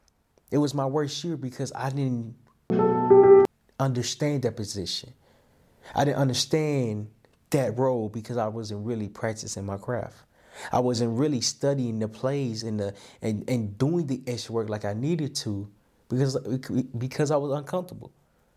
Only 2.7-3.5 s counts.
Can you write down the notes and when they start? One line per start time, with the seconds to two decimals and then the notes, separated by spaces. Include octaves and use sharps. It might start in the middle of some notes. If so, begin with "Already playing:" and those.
Already playing: B2 F#3 A3
2.79 A4
3.10 G4
3.23 G4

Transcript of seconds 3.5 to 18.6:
understand that position. I didn't understand that role because I wasn't really practicing my craft. I wasn't really studying the plays and the and, and doing the extra work like I needed to because because I was uncomfortable.